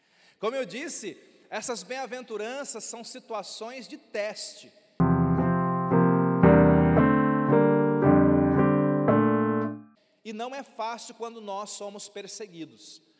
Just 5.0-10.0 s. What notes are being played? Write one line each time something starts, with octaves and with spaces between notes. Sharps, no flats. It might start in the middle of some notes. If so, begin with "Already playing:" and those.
Already playing: E2 C3 F3
C3 F3 C4
C3 F3 A#3
E2 C3 G3 A#3 D4
D3 A3 C4
D3 G3 A#3
F2 D3 G3 D4 G4
D3 G3 C4 G4
A#2 A3 D4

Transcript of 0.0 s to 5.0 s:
Como eu disse, essas bem-aventuranças são situações de teste,